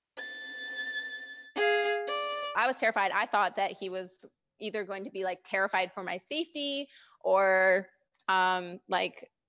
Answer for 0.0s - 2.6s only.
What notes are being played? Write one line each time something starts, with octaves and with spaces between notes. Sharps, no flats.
A6
G#4 F5
D5